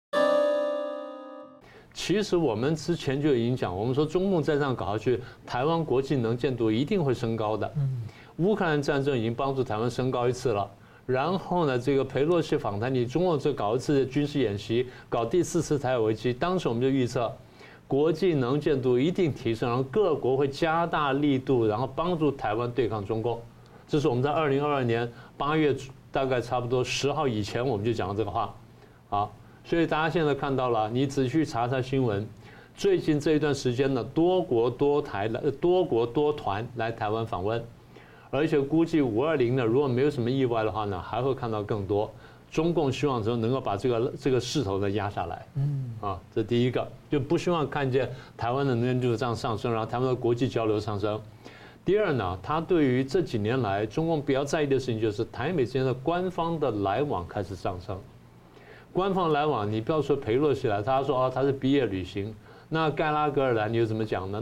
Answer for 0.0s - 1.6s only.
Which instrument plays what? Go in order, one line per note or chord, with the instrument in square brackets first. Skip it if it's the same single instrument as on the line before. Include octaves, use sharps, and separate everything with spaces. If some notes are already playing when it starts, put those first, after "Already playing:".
[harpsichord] C4 D4 D#4 B4 C#5 D5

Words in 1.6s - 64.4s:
其实我们之前就已经讲，我们说中共再这样搞下去，台湾国际能见度一定会升高的。乌克兰战争已经帮助台湾升高一次了，然后呢，这个裴洛西访谈，你中共这搞一次军事演习，搞第四次台海危机，当时我们就预测，国际能见度一定提升，然后各国会加大力度，然后帮助台湾对抗中共。这是我们在二零二二年八月大概差不多十号以前，我们就讲了这个话，好。所以大家现在看到了，你仔细查查新闻，最近这一段时间呢，多国多台来，多国多团来台湾访问，而且估计五二零呢，如果没有什么意外的话呢，还会看到更多。中共希望说能够把这个这个势头呢压下来，嗯，啊，这第一个就不希望看见台湾的能源就是这样上升，然后台湾的国际交流上升。第二呢，他对于这几年来中共比较在意的事情，就是台美之间的官方的来往开始上升。官方来往，你不要说裴洛西来，他说哦，他是毕业旅行。那盖拉格尔来，你又怎么讲呢？